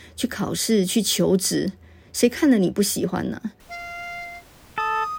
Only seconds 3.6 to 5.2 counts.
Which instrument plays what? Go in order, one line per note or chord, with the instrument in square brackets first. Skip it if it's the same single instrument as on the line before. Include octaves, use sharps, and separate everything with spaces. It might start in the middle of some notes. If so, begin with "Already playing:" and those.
[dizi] F5
[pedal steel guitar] A4 [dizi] D#6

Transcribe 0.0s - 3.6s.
去考试、去求职，谁看了你不喜欢呢？